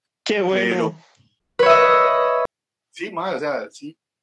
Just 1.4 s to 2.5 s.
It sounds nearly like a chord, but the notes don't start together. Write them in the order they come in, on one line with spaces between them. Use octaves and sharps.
B4 C#5 E5 D#5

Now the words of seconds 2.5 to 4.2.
sí, madre, o sea, sí,